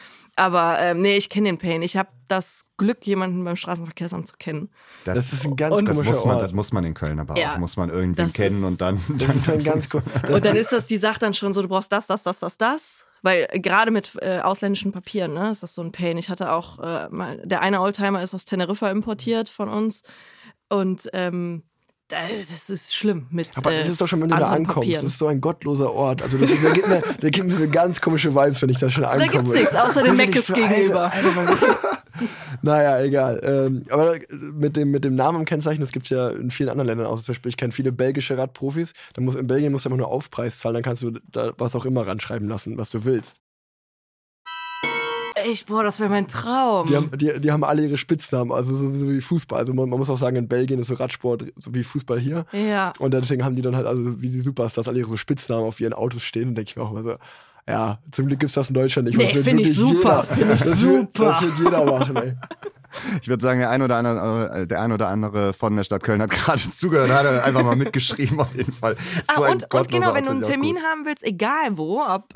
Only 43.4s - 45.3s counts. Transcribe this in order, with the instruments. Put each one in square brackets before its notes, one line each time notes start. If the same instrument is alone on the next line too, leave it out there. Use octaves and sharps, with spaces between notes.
[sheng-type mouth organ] B5 E6 G6
[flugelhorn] A#4 [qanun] C#6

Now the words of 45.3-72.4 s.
Echt, boah, das wäre mein Traum. Die haben, die, die haben alle ihre Spitznamen, also so, so wie Fußball. Also man, man muss auch sagen, in Belgien ist so Radsport so wie Fußball hier. Ja. Und deswegen haben die dann halt, also wie die Superstars, alle ihre so Spitznamen auf ihren Autos stehen. Und denke ich mir auch immer so, ja, zum Glück gibt's das in Deutschland nicht. Nee, Das wird find ich super, jeder- find ich das Wird, super. das wird jeder machen, ey. Ich würde sagen, der ein oder andere, äh, der ein oder andere von der Stadt Köln hat gerade zugehört, hat einfach mal mitgeschrieben auf jeden Fall. Ah, So ein und, und genau, wenn du einen Termin haben willst, egal wo, ob